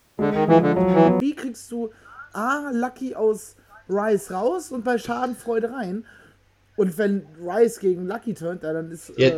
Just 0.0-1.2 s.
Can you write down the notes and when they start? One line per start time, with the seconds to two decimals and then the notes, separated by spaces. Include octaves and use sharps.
0.19 D3 G#3
0.34 D#3
0.48 E3 F3
0.62 D3
0.76 F#3
0.94 E3
1.04 B3